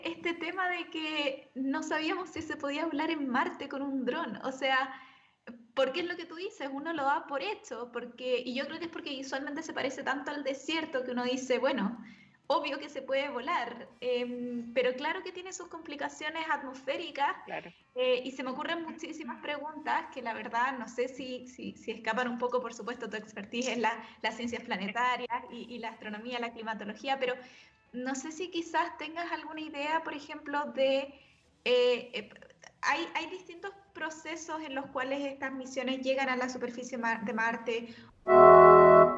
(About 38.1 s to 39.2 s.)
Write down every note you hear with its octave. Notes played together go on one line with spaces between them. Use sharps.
E2 G#3 F#4 E5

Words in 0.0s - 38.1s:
este tema de que no sabíamos si se podía hablar en Marte con un dron. O sea, porque es lo que tú dices, uno lo da por hecho, porque, y yo creo que es porque visualmente se parece tanto al desierto que uno dice, bueno, obvio que se puede volar, em, pero claro que tiene sus complicaciones atmosféricas eh, y se me ocurren muchísimas preguntas que la verdad no sé si, si, si escapan un poco, por supuesto, tu expertise en la, las ciencias planetarias y, y, la astronomía, la climatología, pero no sé si quizás tengas alguna idea, por ejemplo, de... Eh, eh, hay, hay distintos procesos en los cuales estas misiones llegan a la superficie de Marte